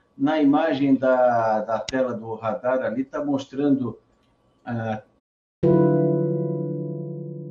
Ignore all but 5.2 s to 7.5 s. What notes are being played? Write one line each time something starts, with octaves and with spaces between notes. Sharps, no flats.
D3 F3 F#3 E4 F4 B4